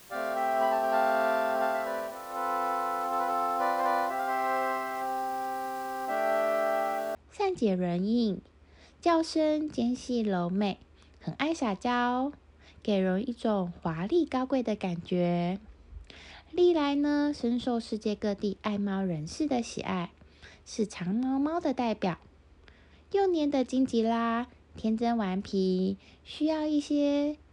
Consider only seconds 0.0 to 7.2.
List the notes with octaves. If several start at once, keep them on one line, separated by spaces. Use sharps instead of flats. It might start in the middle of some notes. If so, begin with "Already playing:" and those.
A3 C4 G4 D5 F5
E5 G5
B5
A5
G5
F5 A5
F5 A5
E5
B4 D5
C4 F4 A4 B4 D5
B4
A4
B4
A4
B4 D5
C5
B4 D5
C4 G4 E5
F5
C5 E5
A3 D4 G4 E5 G5